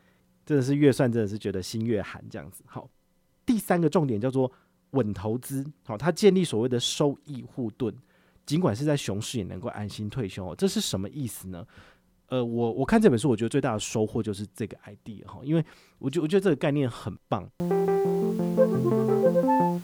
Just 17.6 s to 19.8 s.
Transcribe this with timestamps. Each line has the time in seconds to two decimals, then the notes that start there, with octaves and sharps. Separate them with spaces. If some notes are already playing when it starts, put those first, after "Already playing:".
Already playing: F3
17.71 G4
17.88 G4
18.05 F3
18.22 A3
18.39 F3
18.57 A3 C5
18.70 G4
18.75 C3
18.83 F4
18.91 A3 G4
19.08 G4 A4
19.22 C5
19.25 F3
19.34 C5
19.43 C4 A5
19.60 F3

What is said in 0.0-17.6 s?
真的是越算真的是觉得心越寒这样子。好，第三个重点叫做稳投资，好，他建立所谓的收益护盾，尽管是在熊市也能够安心退休，这是什么意思呢？呃，我我看这本书，我觉得最大的收获就是这个 idea 哈，因为 我觉我觉得这个概念很棒。